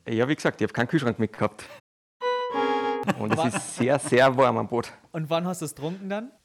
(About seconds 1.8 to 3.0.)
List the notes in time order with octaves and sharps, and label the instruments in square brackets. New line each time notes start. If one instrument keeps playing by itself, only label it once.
[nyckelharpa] B4 B5
[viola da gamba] C4 G#4 A#4 [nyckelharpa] C#4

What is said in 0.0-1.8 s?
Ja, wie gesagt, ich habe keinen Kühlschrank mitgehabt.